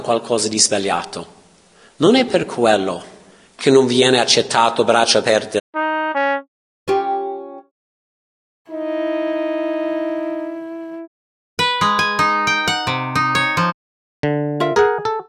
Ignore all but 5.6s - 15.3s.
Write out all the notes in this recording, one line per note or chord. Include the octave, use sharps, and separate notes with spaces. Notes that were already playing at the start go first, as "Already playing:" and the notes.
D#4
C#4
C#4 F4 G4
D#4 E4
B4
G#3
G#5
D#4
G5
F#5
C3
D#4
C#5
F3
D3
F4 A#4 E5
G#4 A#4 F#5
A4